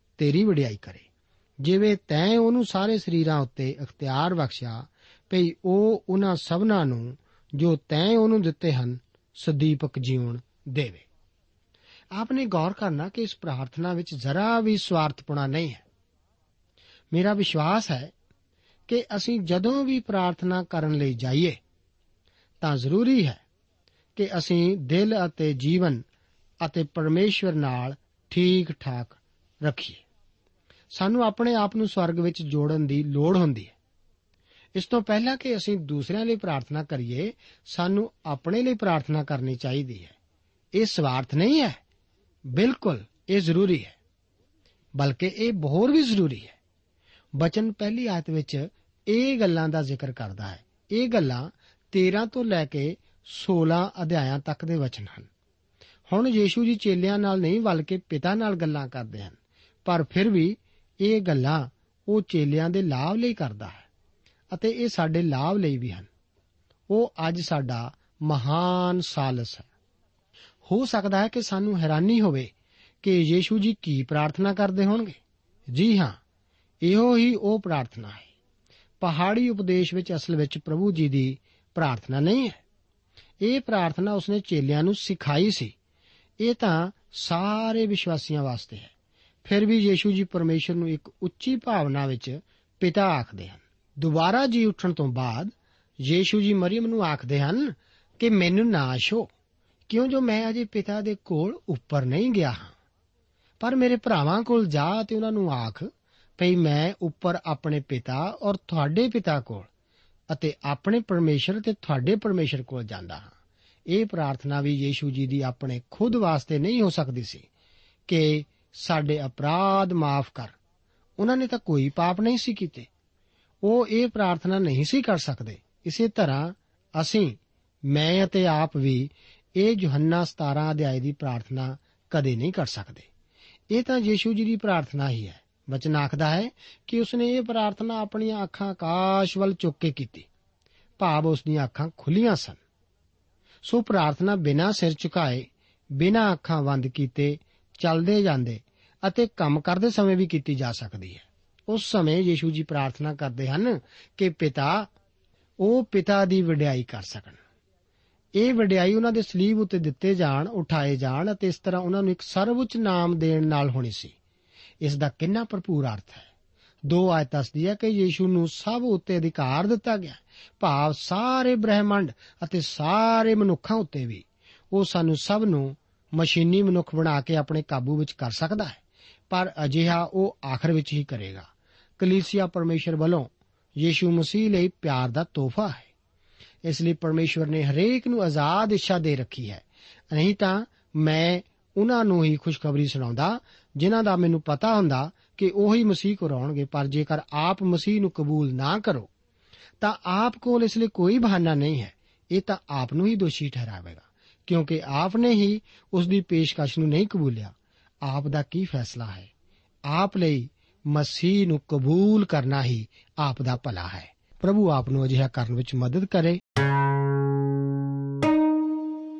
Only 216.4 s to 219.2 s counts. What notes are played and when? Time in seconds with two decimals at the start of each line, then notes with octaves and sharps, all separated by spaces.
216.56 C#3
218.23 D#4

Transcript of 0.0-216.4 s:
ਤੇਰੀ ਵਡਿਆਈ ਕਰੇ। ਜਿਵੇਂ ਤੈਂ ਉਹਨੂੰ ਸਾਰੇ ਸਰੀਰਾਂ ਉੱਤੇ ਅਖਤਿਆਰ ਬਖਸ਼ਿਆ, ਭਈ ਉਹ ਉਹਨਾਂ ਸਭਨਾਂ ਨੂੰ ਜੋ ਤੈਂ ਉਹਨੂੰ ਦਿੱਤੇ ਹਨ, ਸਦੀਪਕ ਜੀਵਨ ਦੇਵੇ। ਆਪਨੇ ਗੌਰ ਕਰਨਾ ਕਿ ਇਸ ਪ੍ਰਾਰਥਨਾ ਵਿੱਚ ਜ਼ਰਾ ਵੀ ਸਵਾਰਥਪੁਣਾ ਨਹੀਂ ਹੈ ਮੇਰਾ ਵਿਸ਼ਵਾਸ ਹੈ ਕਿ ਅਸੀਂ ਜਦੋਂ ਵੀ ਪ੍ਰਾਰਥਨਾ ਕਰਨ ਲਈ ਜਾਈਏ ਤਾਂ ਜ਼ਰੂਰੀ ਹੈ ਕਿ ਅਸੀਂ ਦਿਲ ਅਤੇ ਜੀਵਨ ਅਤੇ ਪਰਮੇਸ਼ਵਰ ਨਾਲ ਠੀਕ ਠਾਕ ਰੱਖੀਏ ਸਾਨੂੰ ਆਪਣੇ ਆਪ ਨੂੰ ਸਵਰਗ ਵਿੱਚ ਜੋੜਨ ਦੀ ਲੋੜ ਹੁੰਦੀ ਹੈ ਇਸ ਤੋਂ ਪਹਿਲਾਂ ਕਿ ਅਸੀਂ ਦੂਸਰਿਆਂ ਲਈ ਪ੍ਰਾਰਥਨਾ ਕਰੀਏ ਸਾਨੂੰ ਆਪਣੇ ਲਈ ਪ੍ਰਾਰਥਨਾ ਕਰਨੀ ਚਾਹੀਦੀ ਹੈ ਇਹ ਸਵਾਰਥ ਨਹੀਂ ਹੈ ਬਿਲਕੁਲ, ਇਹ ਜ਼ਰੂਰੀ ਹੈ। ਬਲਕਿ ਇਹ ਬਹੁਤ ਵੀ ਜ਼ਰੂਰੀ ਹੈ। ਬਚਨ ਪਹਿਲੀ ਆਇਤ ਵਿੱਚ ਇਹ ਗੱਲਾਂ ਦਾ ਜ਼ਿਕਰ ਕਰਦਾ ਹੈ। ਇਹ ਗੱਲਾਂ 13 ਤੋਂ ਲੈ ਕੇ 16 ਅਧਿਆਇਆਂ ਤੱਕ ਦੇ ਵਚਨ ਹਨ। ਹੁਣ ਯੀਸ਼ੂ ਜੀ ਚੇਲਿਆਂ ਨਾਲ ਨਹੀਂ, ਬਲਕਿ ਪਿਤਾ ਨਾਲ ਗੱਲਾਂ ਕਰਦੇ ਹਨ। ਪਰ ਫਿਰ ਵੀ ਇਹ ਗੱਲਾਂ ਉਹ ਚੇਲਿਆਂ ਦੇ ਲਾਭ ਲਈ ਕਰਦਾ ਹੈ ਅਤੇ ਇਹ ਸਾਡੇ ਲਾਭ ਲਈ ਵੀ ਹਨ। ਉਹ ਅੱਜ ਸਾਡਾ ਮਹਾਨ ਸਾਲਸ ਹੈ। ਹੋ ਸਕਦਾ ਹੈ ਕਿ ਸਾਨੂੰ ਹੈਰਾਨੀ ਹੋਵੇ ਕਿ ਯੀਸ਼ੂ ਜੀ ਕੀ ਪ੍ਰਾਰਥਨਾ ਕਰਦੇ ਹੋਣਗੇ? ਜੀ ਹਾਂ, ਇਹੋ ਹੀ ਉਹ ਪ੍ਰਾਰਥਨਾ ਹੈ। ਪਹਾੜੀ ਉਪਦੇਸ਼ ਵਿੱਚ, ਅਸਲ ਵਿੱਚ ਪ੍ਰਭੂ ਜੀ ਦੀ ਪ੍ਰਾਰਥਨਾ ਨਹੀਂ ਹੈ। ਇਹ ਪ੍ਰਾਰਥਨਾ ਉਸਨੇ ਚੇਲਿਆਂ ਨੂੰ ਸਿਖਾਈ ਸੀ। ਇਹ ਤਾਂ ਸਾਰੇ ਵਿਸ਼ਵਾਸੀਆਂ ਵਾਸਤੇ ਹੈ। ਫਿਰ ਵੀ ਯੀਸ਼ੂ ਜੀ ਪਰਮੇਸ਼ਰ ਨੂੰ ਇੱਕ ਉੱਚੀ ਭਾਵਨਾ ਵਿੱਚ ਪਿਤਾ ਆਖਦੇ ਹਨ। ਦੁਬਾਰਾ ਜੀ ਉੱਠਣ ਤੋਂ ਬਾਅਦ ਯੀਸ਼ੂ ਜੀ ਮਰੀਮ ਨੂੰ ਆਖਦੇ ਹਨ ਕਿ ਮੈਨੂੰ ਨਾਸ਼ ਹੋ। ਕਿਉਂ ਜੋ ਮੈਂ ਅਜੇ ਪਿਤਾ ਦੇ ਕੋਲ ਉੱਪਰ ਨਹੀਂ ਗਿਆ? ਹਾਂ ਪਰ ਮੇਰੇ ਭਰਾਵਾਂ ਕੋਲ ਜਾ ਤੇ ਉਹਨਾਂ ਨੂੰ ਆਖ, ਭਈ ਮੈਂ ਉੱਪਰ ਆਪਣੇ ਪਿਤਾ ਔਰ ਤੁਹਾਡੇ ਪਿਤਾ ਕੋਲ ਅਤੇ ਆਪਣੇ ਪਰਮੇਸ਼ਰ ਤੇ ਤੁਹਾਡੇ ਪਰਮੇਸ਼ਰ ਕੋਲ ਜਾਂਦਾ ਹਾਂ। ਇਹ ਪ੍ਰਾਰਥਨਾ ਵੀ ਯੀਸ਼ੂ ਜੀ ਦੀ ਆਪਣੇ ਖੁਦ ਵਾਸਤੇ ਨਹੀਂ ਹੋ ਸਕਦੀ ਸੀ ਕਿ ਸਾਡੇ ਅਪਰਾਧ ਮਾਫ ਕਰ। ਉਹਨਾਂ ਨੇ ਤਾਂ ਕੋਈ ਪਾਪ ਨਹੀਂ ਸੀ ਕੀਤੇ। ਉਹ ਇਹ ਪ੍ਰਾਰਥਨਾ ਨਹੀਂ ਸੀ ਕਰ ਸਕਦੇ। ਇਸੇ ਤਰ੍ਹਾਂ ਅਸੀਂ, ਮੈਂ ਅਤੇ ਆਪ ਵੀ ਇਹ ਯੋਹੰਨਾ 17 ਅਧਿਆਇ ਦੀ ਪ੍ਰਾਰਥਨਾ ਕਦੇ ਨਹੀਂ ਕਰ ਸਕਦੇ। ਇਹ ਤਾਂ ਯੀਸ਼ੂ ਜੀ ਦੀ ਪ੍ਰਾਰਥਨਾ ਹੀ ਹੈ। ਵਚਨ ਆਖਦਾ ਹੈ ਕਿ ਉਸਨੇ ਇਹ ਪ੍ਰਾਰਥਨਾ ਆਪਣੀਆਂ ਅੱਖਾਂ ਆਕਾਸ਼ ਵੱਲ ਚੁੱਕ ਕੇ ਕੀਤੀ। ਭਾਵ ਉਸ ਦੀਆਂ ਅੱਖਾਂ ਖੁੱਲੀਆਂ ਸਨ। ਸੋ ਪ੍ਰਾਰਥਨਾ ਬਿਨਾਂ ਸਿਰ ਝੁਕਾਏ, ਬਿਨਾਂ ਅੱਖਾਂ ਬੰਦ ਕੀਤੇ, ਚੱਲਦੇ ਜਾਂਦੇ ਅਤੇ ਕੰਮ ਕਰਦੇ ਸਮੇਂ ਵੀ ਕੀਤੀ ਜਾ ਸਕਦੀ ਹੈ। ਉਸ ਸਮੇਂ ਯੀਸ਼ੂ ਜੀ ਪ੍ਰਾਰਥਨਾ ਕਰਦੇ ਹਨ ਕਿ ਪਿਤਾ, ਉਹ ਪਿਤਾ ਦੀ ਵਡਿਆਈ ਕਰ ਸਕਣ। ਇਹ ਵਡਿਆਈ ਉਹਨਾਂ ਦੇ ਸਲੀਬ ਉੱਤੇ ਦਿੱਤੇ ਜਾਣ, ਉਠਾਏ ਜਾਣ ਅਤੇ ਇਸ ਤਰ੍ਹਾਂ ਉਹਨਾਂ ਨੂੰ ਇੱਕ ਸਰਵਉੱਚ ਨਾਮ ਦੇਣ ਨਾਲ ਹੋਣੀ ਸੀ। ਇਸ ਦਾ ਕਿੰਨਾ ਭਰਪੂਰ ਅਰਥ ਹੈ? ਦੋ ਆਇਤ ਦੱਸਦੀ ਹੈ ਕਿ ਯੀਸ਼ੂ ਨੂੰ ਸਭ ਉੱਤੇ ਅਧਿਕਾਰ ਦਿੱਤਾ ਗਿਆ। ਭਾਵ ਸਾਰੇ ਬ੍ਰਹਿਮੰਡ ਅਤੇ ਸਾਰੇ ਮਨੁੱਖਾਂ ਉੱਤੇ ਵੀ। ਉਹ ਸਾਨੂੰ ਸਭ ਨੂੰ ਮਸ਼ੀਨੀ ਮਨੁੱਖ ਬਣਾ ਕੇ ਆਪਣੇ ਕਾਬੂ ਵਿੱਚ ਕਰ ਸਕਦਾ ਹੈ। ਪਰ ਅਜਿਹਾ ਉਹ ਆਖਰ ਵਿੱਚ ਹੀ ਕਰੇਗਾ। ਕਲੀਸਿਆ ਪਰਮੇਸ਼ਰ ਵੱਲੋਂ ਯੀਸ਼ੂ ਮਸੀਹ ਲਈ ਪਿਆਰ ਦਾ ਤੋਹਫਾ ਹੈ। ਇਸ ਲਈ ਪਰਮੇਸ਼ਵਰ ਨੇ ਹਰੇਕ ਨੂੰ ਆਜ਼ਾਦ ਇੱਛਾ ਦੇ ਰੱਖੀ ਹੈ। ਨਹੀਂ ਤਾਂ ਮੈਂ ਉਹਨਾਂ ਨੂੰ ਹੀ ਖੁਸ਼ਖਬਰੀ ਸੁਣਾਉਂਦਾ, ਜਿਨ੍ਹਾਂ ਦਾ ਮੈਨੂੰ ਪਤਾ ਹੁੰਦਾ ਕਿ ਉਹੀ ਮਸੀਹ ਕੋ ਰਹਣਗੇ ਪਰ ਜੇਕਰ ਆਪ ਮਸੀਹ ਨੂੰ ਕਬੂਲ ਨਾ ਕਰੋ, ਤਾਂ ਆਪ ਕੋਲ ਇਸ ਲਈ ਕੋਈ ਬਹਾਨਾ ਨਹੀਂ ਹੈ। ਇਹ ਤਾਂ ਆਪ ਨੂੰ ਹੀ ਦੋਸ਼ੀ ਠਹਿਰਾਵੇਗਾ, ਕਿਉਂਕਿ ਆਪ ਨੇ ਹੀ ਉਸ ਦੀ ਪੇਸ਼ਕਸ਼ ਨੂੰ ਨਹੀਂ ਕਬੂਲਿਆ। ਆਪ ਦਾ ਕੀ ਫੈਸਲਾ ਹੈ? ਆਪ ਲਈ ਮਸੀਹ ਨੂੰ ਕਬੂਲ ਕਰਨਾ ਹੀ ਆਪ ਦਾ ਭਲਾ ਹੈ। ਪ੍ਰਭੂ ਆਪ ਨੂੰ ਅਜਿਹਾ ਕਰਨ ਵਿੱਚ ਮਦਦ ਕਰੇ